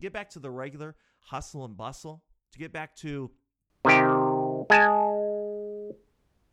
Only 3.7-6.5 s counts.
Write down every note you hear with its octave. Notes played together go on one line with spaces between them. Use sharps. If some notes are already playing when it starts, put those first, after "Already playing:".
C3 D#3 G4
G#3 G#5 A5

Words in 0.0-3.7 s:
get back to the regular hustle and bustle, to get back to,